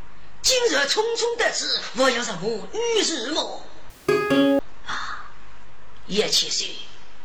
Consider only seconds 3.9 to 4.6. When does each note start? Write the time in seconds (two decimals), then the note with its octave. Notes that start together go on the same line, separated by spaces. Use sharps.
4.09 G#4
4.30 C#4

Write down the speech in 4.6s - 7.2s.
啊！叶七岁，